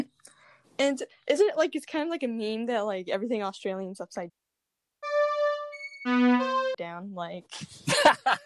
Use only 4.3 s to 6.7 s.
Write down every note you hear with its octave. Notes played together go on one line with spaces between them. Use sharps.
D5
C#7
B3
C5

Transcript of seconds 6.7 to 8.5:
down? Like,